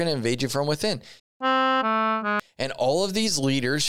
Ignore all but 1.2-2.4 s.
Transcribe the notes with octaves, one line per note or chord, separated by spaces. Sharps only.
C4
A3
G#3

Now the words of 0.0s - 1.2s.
going to invade you from within.